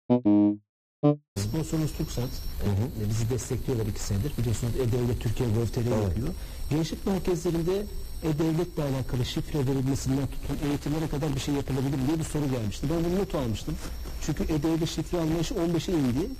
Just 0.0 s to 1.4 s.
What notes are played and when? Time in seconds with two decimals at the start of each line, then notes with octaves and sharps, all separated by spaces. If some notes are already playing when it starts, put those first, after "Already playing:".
0.10 B2
0.25 G#2
1.03 D3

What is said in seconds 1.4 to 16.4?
sponsorumuz TürkSat. E, Bizi destekliyorlar iki senedir. Biliyorsunuz E-Devlet Türkiye Web.tr Evet. yapıyor. Gençlik merkezlerinde E-Devlet'le alakalı şifre verilmesinden tutun eğitimlere kadar bir şey yapılabilir diye bir soru gelmişti. Ben bunu not almıştım. Çünkü E-Devlet şifre alma yaşı 15'e indi.